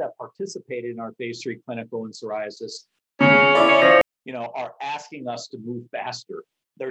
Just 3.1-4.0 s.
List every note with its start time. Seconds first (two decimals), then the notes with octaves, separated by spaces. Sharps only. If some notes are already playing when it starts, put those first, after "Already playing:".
3.21 C#3 C#4
3.55 E4 D5
3.68 C#4
3.82 F3 A#6